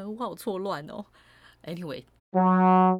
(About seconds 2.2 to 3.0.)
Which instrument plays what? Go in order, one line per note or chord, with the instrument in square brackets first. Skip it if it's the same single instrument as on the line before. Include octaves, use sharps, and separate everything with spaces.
[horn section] F#3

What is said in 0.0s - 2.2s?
我好错乱哦。Anyway。